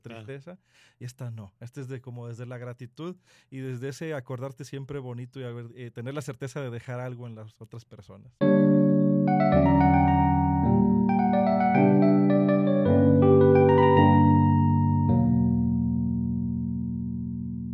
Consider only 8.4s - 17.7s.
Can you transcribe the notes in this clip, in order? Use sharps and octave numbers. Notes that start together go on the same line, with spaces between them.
D3 G3 A#3 D4 C#5
F#5
E5
E2 D3 F#3 C#4 D5
A#5
F#5
G5
A#5
A#2 G3 A#3
G5
F#5
D5
E5
F#5
C#3 G3 B3 D4 G5
E5
D5
D5
C#5
G2 D3 A#3 C#4 B4
G4
B4
G5
A#5
B5
A#5
G2 D3 A#3 D4 A#5
E2 B2 F#3 A#3